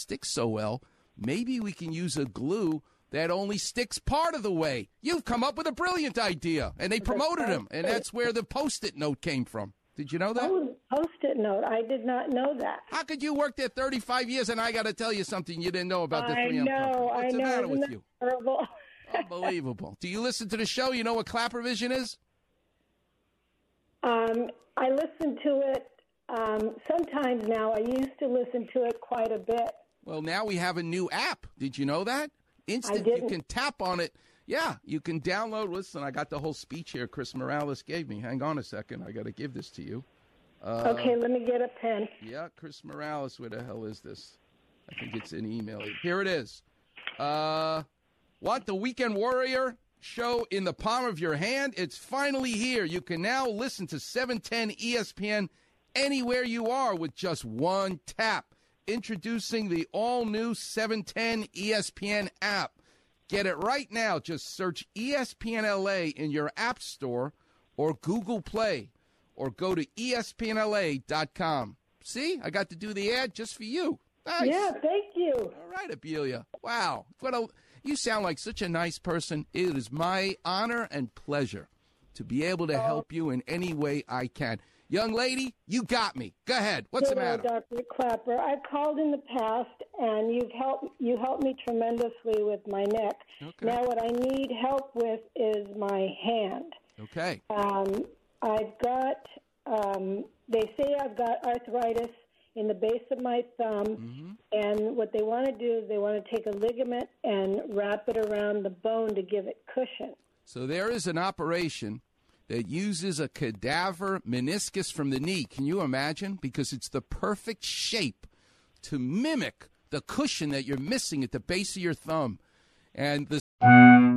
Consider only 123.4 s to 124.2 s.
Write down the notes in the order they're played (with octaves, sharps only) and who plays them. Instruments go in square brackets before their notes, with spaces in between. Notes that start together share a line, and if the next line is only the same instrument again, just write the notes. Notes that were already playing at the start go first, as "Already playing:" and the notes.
[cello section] B2 [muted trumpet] F#5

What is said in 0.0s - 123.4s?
stick so well. Maybe we can use a glue that only sticks part of the way. You've come up with a brilliant idea. And they promoted him, and that's where the post it note came from. Did you know that? Post-it note. I did not know that. How could you work there 35 years and I got to tell you something you didn't know about the 3M know. company? What's I the know. matter Isn't with you? Terrible. Unbelievable. Do you listen to the show? You know what Klapper vision is? Um, I listen to it um, sometimes now. I used to listen to it quite a bit. Well, now we have a new app. Did you know that? Instant, you can tap on it. Yeah, you can download. Listen, I got the whole speech here Chris Morales gave me. Hang on a second. I got to give this to you. Uh, okay, let me get a pen. Yeah, Chris Morales. Where the hell is this? I think it's an email. Here it is. Uh, want the Weekend Warrior show in the palm of your hand? It's finally here. You can now listen to 710 ESPN anywhere you are with just one tap. Introducing the all new 710 ESPN app. Get it right now. Just search ESPN LA in your App Store or Google Play or go to ESPNLA.com. See, I got to do the ad just for you. Nice. Yeah, thank you. All right, Abelia. Wow. What a, you sound like such a nice person. It is my honor and pleasure to be able to help you in any way I can. Young lady, you got me. Go ahead. What's the matter? Dr. Klapper? I've called in the past, and you've helped you helped me tremendously with my neck. Okay. Now, what I need help with is my hand. Okay. Um, I've got. Um, they say I've got arthritis in the base of my thumb, Mm-hmm. and what they want to do is they want to take a ligament and wrap it around the bone to give it cushion. So there is an operation that uses a cadaver meniscus from the knee. Can you imagine? Because it's the perfect shape to mimic the cushion that you're missing at the base of your thumb. And the